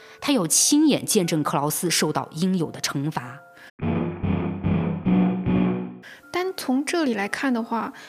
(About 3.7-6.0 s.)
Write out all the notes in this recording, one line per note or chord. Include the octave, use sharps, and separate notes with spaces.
F#2 E3 A#3
F#2 E3 G3
F#2 E3 G3
B2 F#3 B3 D4
B2 F#3 B3 D4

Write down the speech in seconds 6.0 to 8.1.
但从这里来看的话，